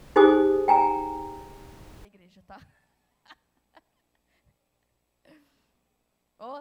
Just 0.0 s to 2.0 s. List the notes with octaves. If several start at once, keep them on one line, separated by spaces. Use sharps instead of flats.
D#4 G4 G#4 C5 G#5 D#6
G5 G#5 A#5